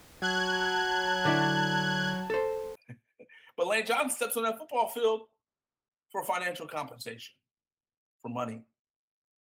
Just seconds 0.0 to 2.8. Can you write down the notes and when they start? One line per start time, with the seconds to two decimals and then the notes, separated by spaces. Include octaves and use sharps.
0.22 F#3 A5 F#6 G#6
1.25 D3 D4 E4
2.30 A4 C5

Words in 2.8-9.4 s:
but Lane Johnson steps on that football field for financial compensation, for money.